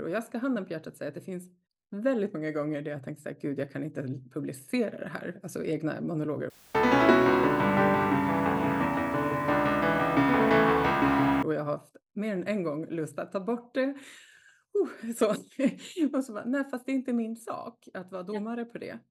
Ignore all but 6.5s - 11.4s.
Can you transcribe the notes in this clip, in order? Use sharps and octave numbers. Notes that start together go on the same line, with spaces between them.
C#2 A4
B3
B2 C#4
E4
B2 F#4
C#2
D3
G2
D3 G4
G2
C#3
E3
D2
C#3
E2
E2
D3
D3
C#2 D4
C#2
E3
C#2
C#3
B3
D2
A3
E3 A3
D2
C#2
C#3
C#3